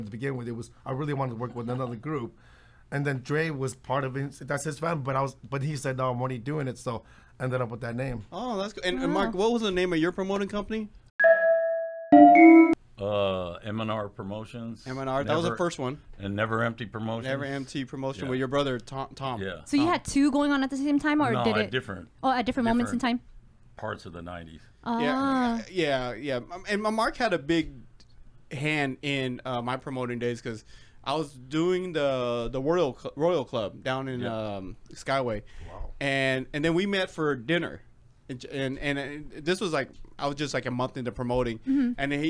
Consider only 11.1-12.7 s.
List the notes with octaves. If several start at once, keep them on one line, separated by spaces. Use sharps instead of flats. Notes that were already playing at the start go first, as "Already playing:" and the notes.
E5 G#6
D4 F5
E4 C7 C#7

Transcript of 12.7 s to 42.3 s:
Uh, M&R Promotions. M&R. That was the first one. And Never Empty Promotions. Never Empty promotion Yeah. with your brother Tom. Tom. Yeah. So you had two going on at the same time, or no, did at it? different. oh, at different, moments in time. Different- parts of the '90s. Ah. Yeah, yeah, yeah. Um, And my Mark had a big hand in uh, my promoting days because I was doing the the Royal Royal Club down in Yeah. um, Skyway, Wow. and and then we met for dinner, and and, and uh, this was like I was just like a month into promoting, and then he